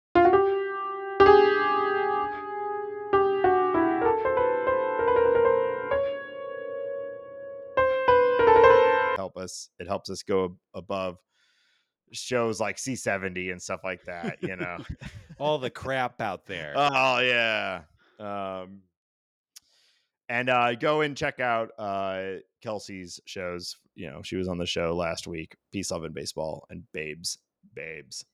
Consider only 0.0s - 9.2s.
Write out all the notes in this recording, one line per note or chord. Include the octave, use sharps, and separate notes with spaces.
F4
F#4
G4
G4
G#4
G4
F#4
E4
A#4
A4
C5
B4
C5
A#4
B4
A#4
B4
A#4
C5
C#5
C5
B4
A#4
A4
A#4
C5
B4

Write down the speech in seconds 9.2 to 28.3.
help us it helps us go above shows like c70 and stuff like that you know All the crap out there. oh yeah um and uh go and check out uh kelsey's shows you know she was on the show last week peace love and baseball and babes babes